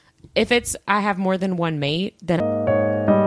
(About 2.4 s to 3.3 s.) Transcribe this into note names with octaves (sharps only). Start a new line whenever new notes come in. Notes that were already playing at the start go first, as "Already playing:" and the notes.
Already playing: G#2 A#3 D#5
G#2 C#5
G3 D#5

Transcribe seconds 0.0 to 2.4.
if it's I have more than one mate, then